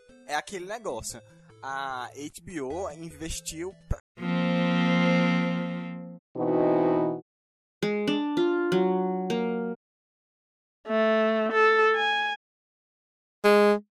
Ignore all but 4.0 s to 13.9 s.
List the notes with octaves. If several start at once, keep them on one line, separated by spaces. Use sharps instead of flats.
F3 A#3 C4
B2 E3 C4 D#4 F#4
G#3
D4
F4
F#3
A#3
A3
A4
G#5
G#3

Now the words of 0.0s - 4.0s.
é aquele negócio. A HBO investiu